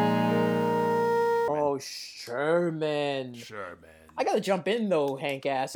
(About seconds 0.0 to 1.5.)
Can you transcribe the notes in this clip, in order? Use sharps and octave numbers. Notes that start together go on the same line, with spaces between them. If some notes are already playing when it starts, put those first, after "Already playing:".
Already playing: A#2 F3 G#3 D#4 G#4
A#4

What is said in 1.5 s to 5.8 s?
Oh, Sherman. Sherman. I gotta jump in though, Hank ass.